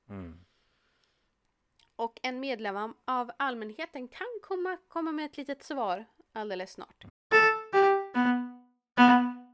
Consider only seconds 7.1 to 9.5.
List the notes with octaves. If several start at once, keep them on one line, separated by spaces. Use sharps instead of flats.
A4
G4
B3
B3